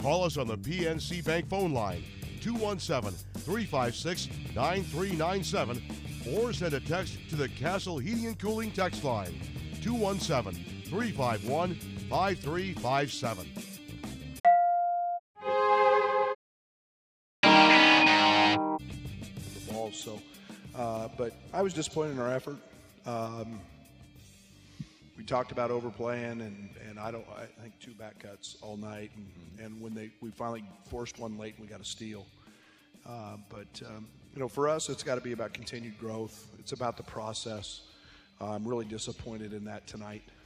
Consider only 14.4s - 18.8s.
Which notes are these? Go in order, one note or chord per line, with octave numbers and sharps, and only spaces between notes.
F5
G#4 C5
D#3 G3 A#3 G4
B3 C#4
G#2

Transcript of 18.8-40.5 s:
The ball, so, uh, but I was disappointed in our effort. Um, we talked about overplaying, and, and I don't. I think two back cuts all night, and, and when they we finally forced one late, and we got a steal. Uh, but um, you know, for us, it's got to be about continued growth. It's about the process. Uh, I'm really disappointed in that tonight.